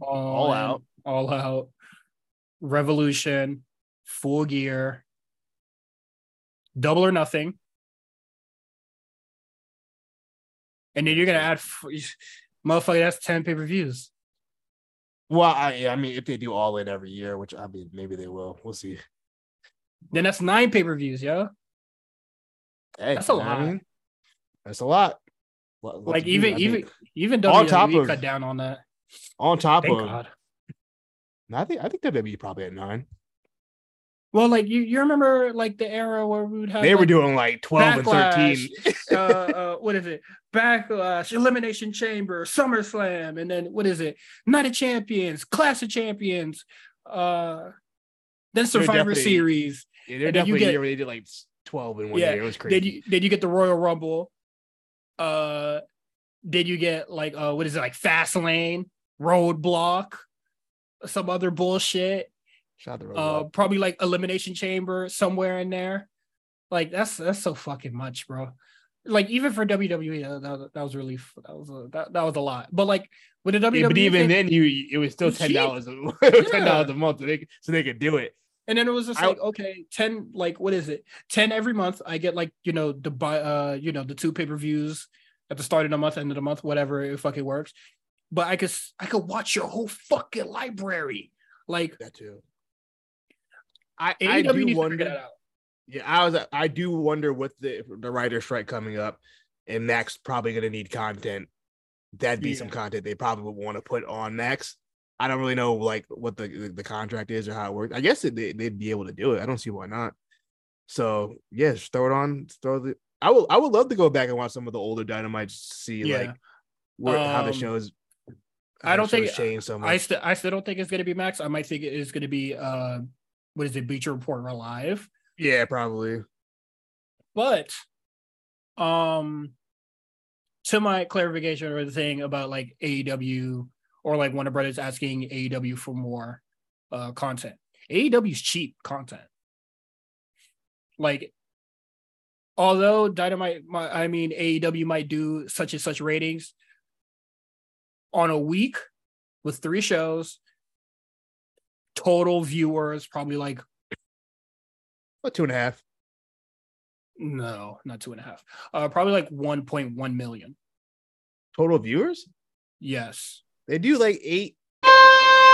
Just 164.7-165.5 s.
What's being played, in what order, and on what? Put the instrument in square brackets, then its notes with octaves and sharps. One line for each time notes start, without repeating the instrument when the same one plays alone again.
[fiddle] C5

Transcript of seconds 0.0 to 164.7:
all, All in, Out. all out, revolution, full gear, double or nothing, and then you're gonna add, motherfucker, that's ten pay per views. Well, I, I mean, if they do all in every year, which I mean, maybe they will. We'll see. Then that's nine pay per views, yo. Hey, That's a I lot. mean? That's a lot. Lot- lot Like to do, even I even think. even On WWE top of- cut down on that. on top Thank of, God. I think I think WWE probably at nine. Well, like you, you remember like the era where we would have They like, were doing like 12 and 13. Uh, uh, what is it? Backlash, Elimination Chamber, SummerSlam, and then what is it? Night of Champions, Clash of Champions, uh, then Survivor Series. Yeah, they're And definitely get- a year where they did like 12 in one Yeah, year. It was crazy. Did you then you get the Royal Rumble. Uh, did you get like uh, what is it like Fast Lane, Roadblock, some other bullshit. Shout out uh probably like elimination chamber somewhere in there like that's that's so fucking much bro like even for WWE that, that, was really that was a, that, that was a lot but like with the WWE Yeah, but even thing- then, you it was still ten dollars, ten dollars Yeah. a month, so they, so they could do it. And then it was just I- like okay 10 like what is it 10 every month I get like you know the buy uh you know the two pay-per-views at the start of the month end of the month whatever it fucking works but I could I could watch your whole fucking library like That too. I, I do wonder. that out Yeah, I was. I do wonder with the the writer strike coming up, and Max probably going to need content. That'd be some content they probably would want to put on Max. I don't really know like what the the, contract is or how it works. I guess it, they, they'd be able to do it. I don't see why not. So just throw it on. Throw the. I will. I would love to go back and watch some of the older Dynamite. See Yeah. like where, how the Um, shows. I how the don't think- changed so much. I still I still don't think it's gonna be Max. I might think it is gonna be uh what is it, Bleacher Report Live. yeah, probably. But um to my clarification or the thing about like AEW or like Warner Brothers asking AEW for more uh content. AEW's cheap content. Like although Dynamite mi- I mean AEW might do such and such ratings on a week with three shows total viewers probably like About two and a half. no not two and a half uh probably like 1.1 million Total viewers? yes They do like eight.